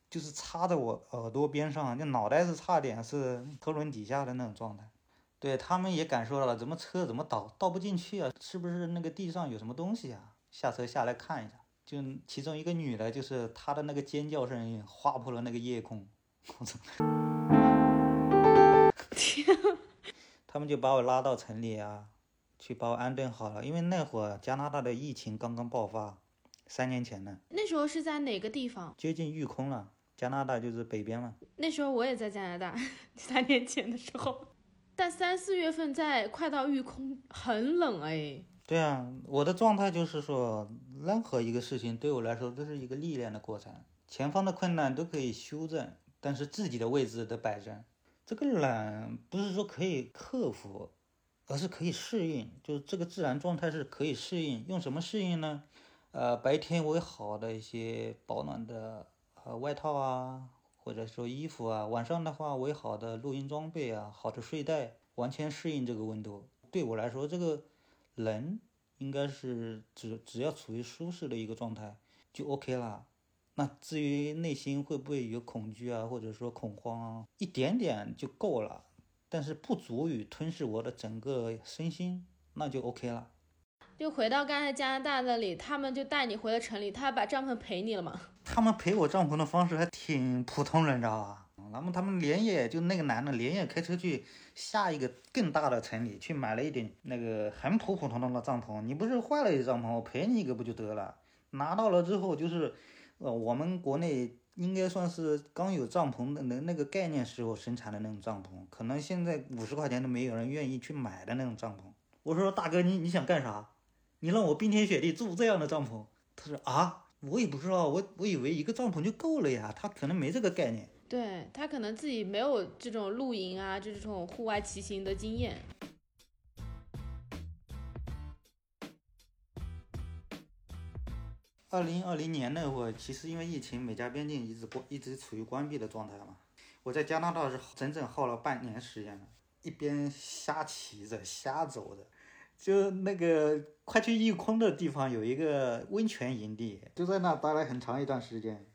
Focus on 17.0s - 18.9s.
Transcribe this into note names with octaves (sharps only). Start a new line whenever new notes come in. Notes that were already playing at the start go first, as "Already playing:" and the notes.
Already playing: D#3 A#3 A4
D#2 D#3 A3 C4
G4
A4
G4
A4